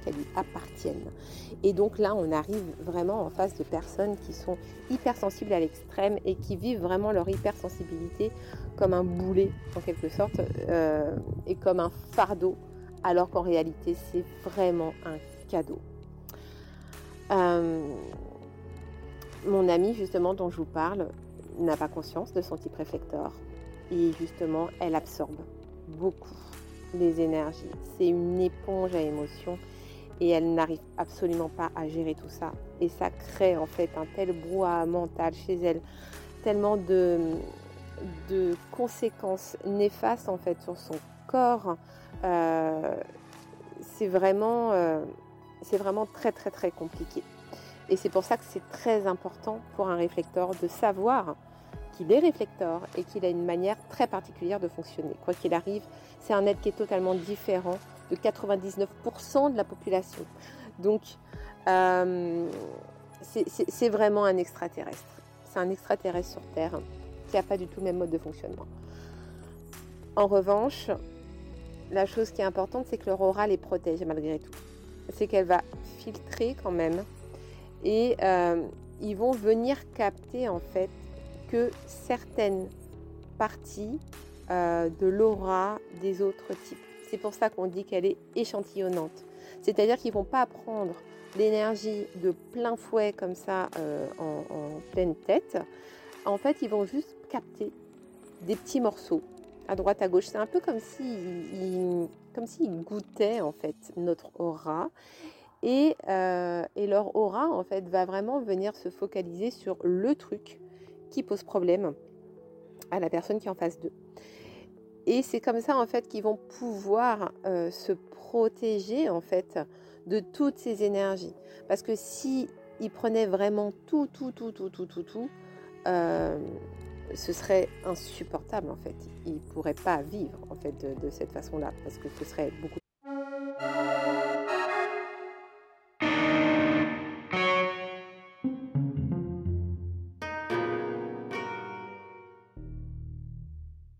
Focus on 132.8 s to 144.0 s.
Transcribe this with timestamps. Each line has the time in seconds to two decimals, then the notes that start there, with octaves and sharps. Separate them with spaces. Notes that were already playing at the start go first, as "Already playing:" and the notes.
133.04 C#4
133.59 C#3 D4 E5 F6
134.47 F#4 D#5 G#5 A#5 E6 F6
134.68 F#4 G#4 F5 G#5
136.02 A#3 D4 D#4
137.33 F#3 C#5
138.44 C4
138.75 C#3
138.97 E1
139.12 F3
139.45 F2
140.22 D#4
140.50 A#2 C#3 F#3 B3
141.31 G2 F#4 A#4
142.57 D#1